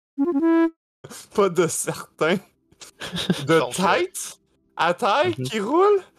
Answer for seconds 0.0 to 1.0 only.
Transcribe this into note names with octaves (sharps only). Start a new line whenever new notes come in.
C#4
F4
C#4
E4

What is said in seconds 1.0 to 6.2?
pas de certain. De tête? À terre Mhm. qui roule?